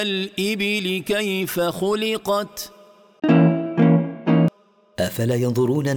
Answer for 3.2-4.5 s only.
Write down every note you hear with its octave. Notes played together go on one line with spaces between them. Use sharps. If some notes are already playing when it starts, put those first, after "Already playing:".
D#4
E3 A#3 C#4 E4
E3 A#3 C#4
E3 A#3 C#4 D#4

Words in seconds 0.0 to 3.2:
الإبل كيف خلقت؟